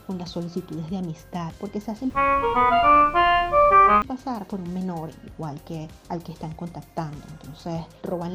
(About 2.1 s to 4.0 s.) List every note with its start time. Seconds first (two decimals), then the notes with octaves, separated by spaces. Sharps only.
2.16 C#4
2.42 A#4
2.55 B3
2.71 F5
2.83 D4
3.15 F4
3.52 D5
3.71 G4
3.88 G#3